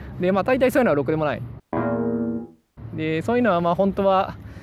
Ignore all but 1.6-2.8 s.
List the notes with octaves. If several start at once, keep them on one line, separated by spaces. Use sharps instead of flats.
E2 A#2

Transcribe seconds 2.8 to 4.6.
でそういうのはまあ本当は